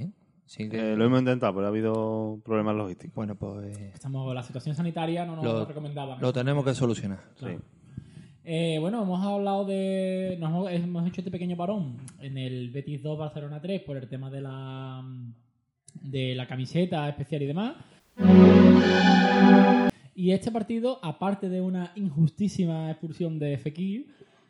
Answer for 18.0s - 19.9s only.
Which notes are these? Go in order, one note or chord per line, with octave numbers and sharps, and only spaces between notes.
F#2 F#3 G#3 B3
G5 G#5 F#6 A6
G3 B3 G#5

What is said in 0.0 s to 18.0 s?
¿eh? Así que, Eh, lo hemos intentado, pero ha habido problemas logísticos. bueno, pues Estamos, la situación sanitaria no nos lo, lo recomendaba. lo tenemos que solucionar. Claro. Eh, bueno, hemos hablado de. Nos hemos, hemos hecho este pequeño parón en el Betis 2 Barcelona 3 por el tema de la de la camiseta especial y demás.